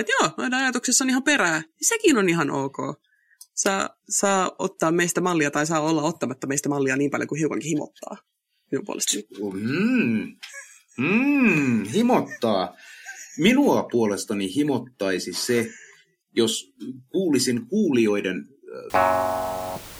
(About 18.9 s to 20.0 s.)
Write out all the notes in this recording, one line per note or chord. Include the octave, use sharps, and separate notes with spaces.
F#2 A#2 F#3